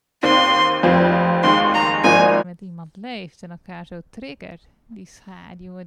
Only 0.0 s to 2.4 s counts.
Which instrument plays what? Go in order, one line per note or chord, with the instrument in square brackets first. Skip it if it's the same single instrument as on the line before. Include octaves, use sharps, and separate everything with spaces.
[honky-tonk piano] D#2 D#3 C4 [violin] C6
[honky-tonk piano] F1 F2 F3 C4
[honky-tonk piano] D#2 D#3 G#3 [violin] C6
[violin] A#5
[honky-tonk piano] G#1 G#2 F3 A#3 D#4 [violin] G#5